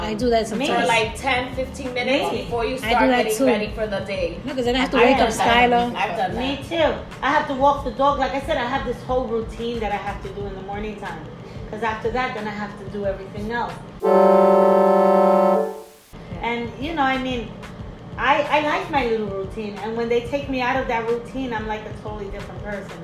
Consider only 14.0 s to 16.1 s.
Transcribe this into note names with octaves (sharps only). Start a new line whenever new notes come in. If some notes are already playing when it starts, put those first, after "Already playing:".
F#3 G3 F4 G4 A4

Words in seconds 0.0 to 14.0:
I do that sometimes. for like 10, 15 minutes Me. before you start getting too. ready for the day. No, because then I have to I wake up Skylar. I've done that. Me too. I have to walk the dog. Like I said, I have this whole routine that I have to do in the morning time. Because after that, then I have to do everything else.